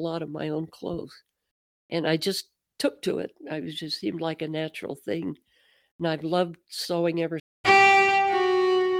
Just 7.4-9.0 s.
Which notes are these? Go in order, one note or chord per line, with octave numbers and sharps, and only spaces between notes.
G4
F#4